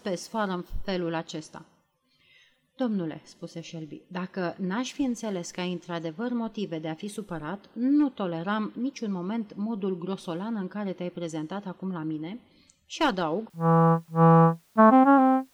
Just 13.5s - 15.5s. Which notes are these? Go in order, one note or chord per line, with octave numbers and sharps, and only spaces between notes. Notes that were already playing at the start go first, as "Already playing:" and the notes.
E3
E3
A3
C4
C#4
C4